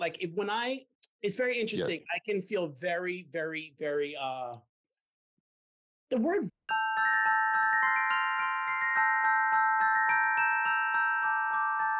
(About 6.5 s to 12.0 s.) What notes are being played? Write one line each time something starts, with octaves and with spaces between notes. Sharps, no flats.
A5 E6 G6 F7
A5 E6 G6 A6
A#6
A6
A5 E6 G6
A5 E6 G6
A6
A#6
C6 F6 C7
D7
C6 F6 F7
C6 F6 D7
C6 F6 C7
A#6
A5 E6 G6 A#6
A5 E6 G6
A5 E6 G6
A5 E6 G6 A6
A#6
A#5 E6 G6 D7
D7
A#5 E6 G6 E7
E7
A#5 E6 G6 F7
A#5 E6 G6
A5 D6 G6
A5 D6 G6
A5 D6 G6 A6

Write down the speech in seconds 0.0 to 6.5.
Like if when I, it's very interesting. Yes. I can feel very, very, very. uh The word